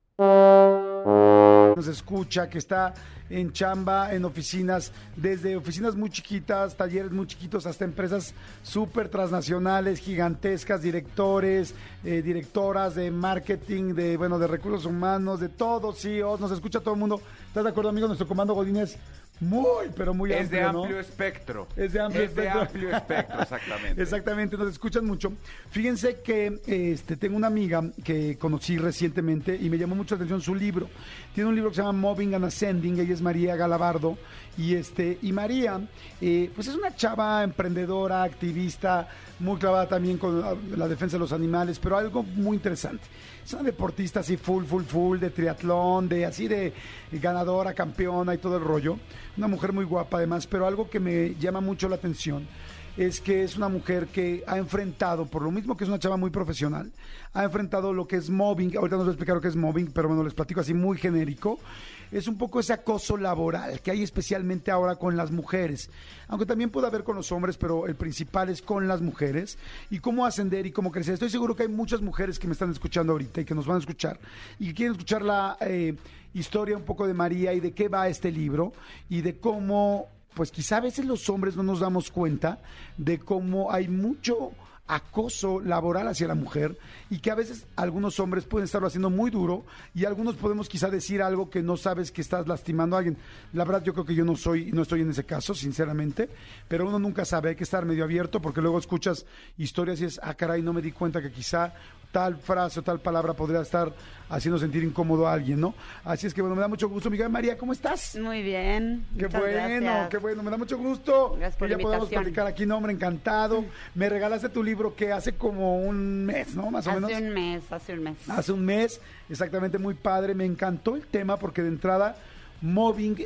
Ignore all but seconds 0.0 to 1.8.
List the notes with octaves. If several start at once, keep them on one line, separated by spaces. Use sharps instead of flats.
G3
G#2